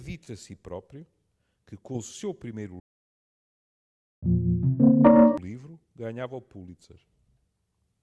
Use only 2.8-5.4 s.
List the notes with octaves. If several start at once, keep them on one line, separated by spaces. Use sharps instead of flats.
E2 A#2 F3
C3
D3 A#3 C4
A#3 D4 D#4 C#5 D5 A#5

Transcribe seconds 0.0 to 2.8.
dito a si próprio que com o seu primeiro